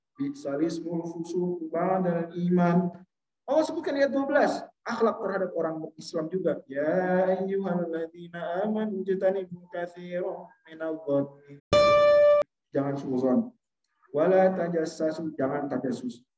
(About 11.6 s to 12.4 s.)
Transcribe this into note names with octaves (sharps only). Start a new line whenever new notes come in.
D5